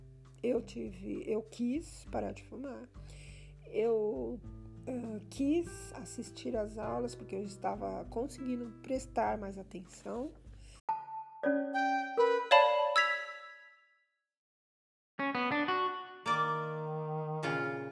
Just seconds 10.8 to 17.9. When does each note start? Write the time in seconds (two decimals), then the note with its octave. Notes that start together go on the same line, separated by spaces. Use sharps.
10.89 A5
11.43 C#4 C#5 D5
11.74 G5
12.17 A#4 B4
12.51 C#5 D5 F5 A5 B5
12.96 E6 G#6 B6 F7
15.19 C#4
15.35 B3
15.52 D4
15.68 F#4
16.26 D#3 A#3 D5
17.43 A#2 C#3 F4